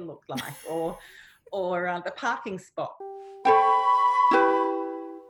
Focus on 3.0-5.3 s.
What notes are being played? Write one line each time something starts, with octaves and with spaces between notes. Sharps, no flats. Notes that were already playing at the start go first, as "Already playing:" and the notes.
Already playing: G4
A4 C5 E5 G5 B5 C#6
E4 G4 B4